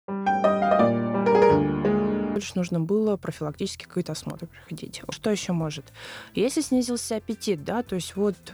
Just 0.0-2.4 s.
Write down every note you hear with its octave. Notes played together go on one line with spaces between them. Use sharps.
G3
G5
G3 D#5
F5
D#5
A#2 D5
G3
A#4
G#4
A#4
D2
G#3